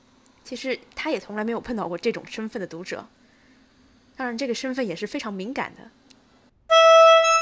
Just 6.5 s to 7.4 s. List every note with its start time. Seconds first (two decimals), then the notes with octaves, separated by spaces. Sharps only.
6.71 E5
7.23 E6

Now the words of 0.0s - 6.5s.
其实他也从来没有碰到过这种身份的读者。当然，这个身份也是非常敏感的。